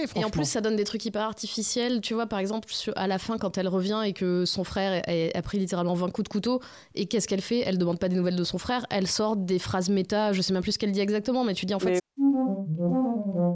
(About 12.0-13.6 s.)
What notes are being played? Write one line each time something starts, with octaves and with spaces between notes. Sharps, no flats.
C#4
C4
G3
D#3
F3
C4
A#3
G#3
G3
F3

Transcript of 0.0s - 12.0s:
Franchement. Et en plus, ça donne des trucs hyper artificiels. Tu vois, par exemple, à la fin, quand elle revient et que son frère a, a pris littéralement 20 coups de couteau, et qu'est-ce qu'elle fait? Elle demande pas pas des nouvelles de son frère, elle sort des phrases méta, je sais même plus ce qu'elle dit exactement, mais tu dis en fait,